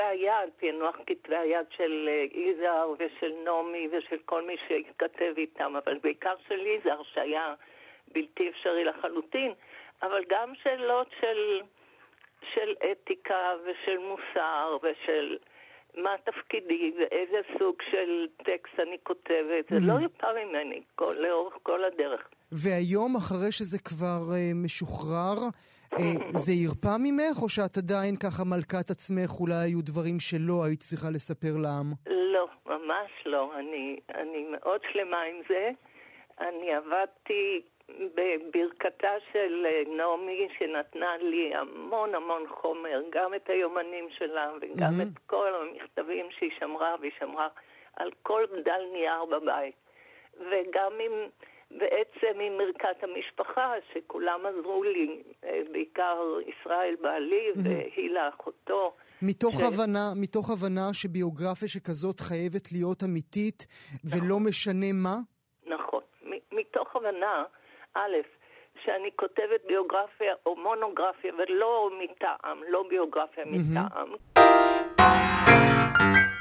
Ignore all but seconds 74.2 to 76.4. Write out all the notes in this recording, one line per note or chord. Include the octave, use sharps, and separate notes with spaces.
E4 F4 G4 A#4 D#5
F#1 C2 F#2 F#4 C6
A#1 C#3 A#3 G#6 C7 D7
G2 F6
G6 B6 C#7